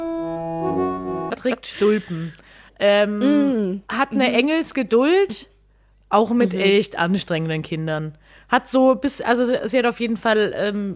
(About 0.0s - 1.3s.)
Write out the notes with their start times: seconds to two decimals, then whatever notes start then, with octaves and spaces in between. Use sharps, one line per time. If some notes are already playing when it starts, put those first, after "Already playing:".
Already playing: E4
0.18 E3
0.61 F#2 F#4
0.76 F#4
1.05 E3 F#4